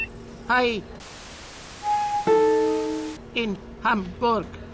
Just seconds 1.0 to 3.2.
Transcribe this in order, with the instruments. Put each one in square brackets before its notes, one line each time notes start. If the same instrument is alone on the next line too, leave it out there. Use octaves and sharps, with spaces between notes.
[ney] G#5
[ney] D#4 [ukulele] A4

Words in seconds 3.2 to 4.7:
in Hamburg,